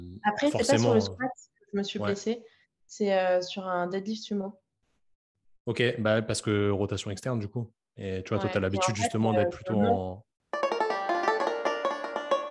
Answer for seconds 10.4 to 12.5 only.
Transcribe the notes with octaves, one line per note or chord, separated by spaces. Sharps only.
D5
C#5
A#4
A4
G3 G4
F4
D4
G4
A4
D4 C#5
A#4
D4 A#4
C#5
D4
A#4
D4
C#5